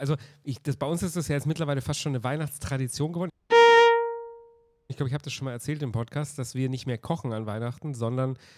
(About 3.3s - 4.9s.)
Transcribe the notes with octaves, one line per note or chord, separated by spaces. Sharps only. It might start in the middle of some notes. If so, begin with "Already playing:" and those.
A#4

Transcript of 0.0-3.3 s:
Also ich, das, bei uns ist das ja jetzt mittlerweile fast schon eine Weihnachtstradition geworden.